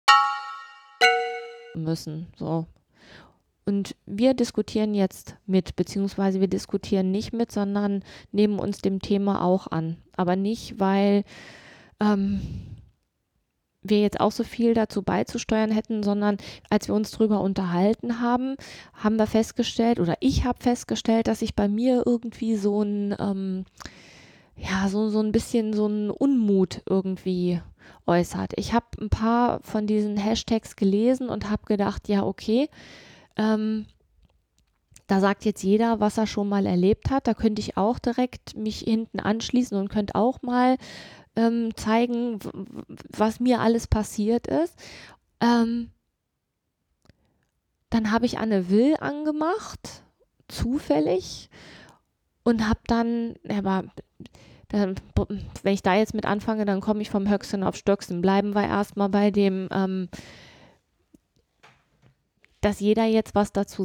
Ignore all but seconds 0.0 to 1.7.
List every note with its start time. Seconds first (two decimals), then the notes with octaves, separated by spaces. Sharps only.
0.08 G#5 C#6 E6 F6 A#6 F7
1.01 A#4 F#5 F#6 C#7 F7